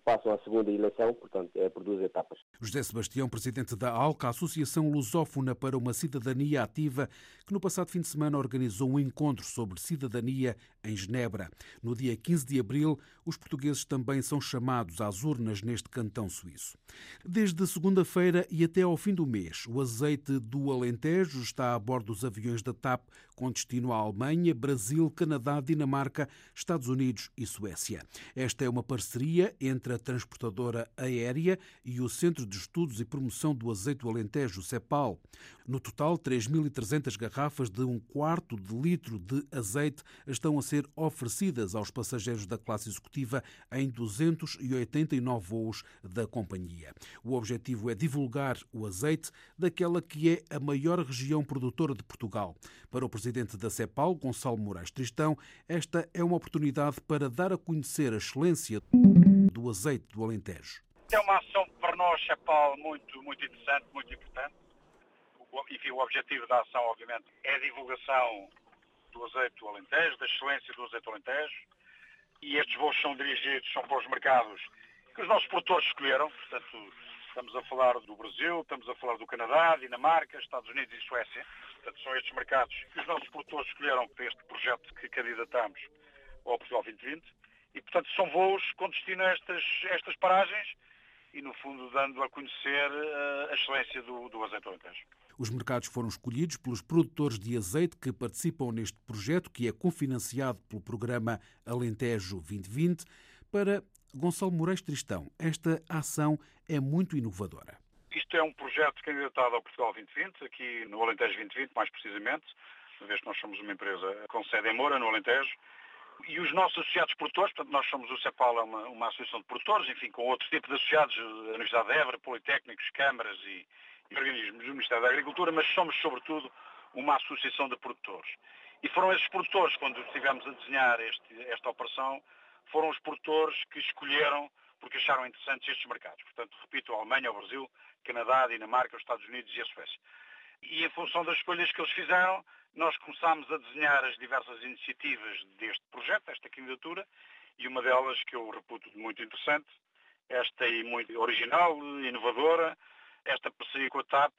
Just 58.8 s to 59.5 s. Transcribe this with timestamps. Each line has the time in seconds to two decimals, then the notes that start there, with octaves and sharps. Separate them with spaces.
58.93 B3
59.04 G3
59.16 F3
59.26 G3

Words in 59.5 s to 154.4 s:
do azeite do Alentejo. É uma ação para nós, CEPAL, muito, muito interessante, muito importante. Enfim, o objetivo da ação, obviamente, é a divulgação do azeite do Alentejo, da excelência do azeite do Alentejo. E estes voos são dirigidos, são para os mercados que os nossos produtores escolheram. Portanto, estamos a falar do Brasil, estamos a falar do Canadá, Dinamarca, Estados Unidos e Suécia. Portanto, são estes mercados que os nossos produtores escolheram para este projeto que candidatamos ao Portugal 2020. E, portanto, são voos com destino a estas, estas paragens e, no fundo, dando a conhecer uh, a excelência do, do azeite alentejo. Os mercados foram escolhidos pelos produtores de azeite que participam neste projeto, que é cofinanciado pelo programa Alentejo 2020. Para Gonçalo Moraes Tristão, esta ação é muito inovadora. Isto é um projeto candidatado ao Portugal 2020, aqui no Alentejo 2020, mais precisamente, uma vez que nós somos uma empresa com sede em Moura, no Alentejo, e os nossos associados produtores, portanto, nós somos o CEPAL, é uma, uma associação de produtores, enfim, com outros tipos de associados, a Universidade de Évora, Politécnicos, câmaras e, e organismos do Ministério da Agricultura, mas somos, sobretudo, uma associação de produtores. E foram esses produtores, quando estivemos a desenhar este, esta operação, foram os produtores que escolheram porque acharam interessantes estes mercados. Portanto, repito, a Alemanha, o Brasil, Canadá, Dinamarca, os Estados Unidos e a Suécia. E em função das escolhas que eles fizeram, nós começámos a desenhar as diversas iniciativas deste projeto, desta candidatura, e uma delas que eu reputo de muito interessante, esta e muito original, inovadora, esta parceria com a TAP,